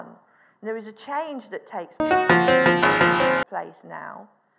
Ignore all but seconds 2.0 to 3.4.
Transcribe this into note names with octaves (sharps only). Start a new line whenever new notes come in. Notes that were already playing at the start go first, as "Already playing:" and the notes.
Already playing: D#4
F#4
F3
C4
F3
G#1
F3
C4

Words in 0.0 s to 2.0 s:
And there is a change that takes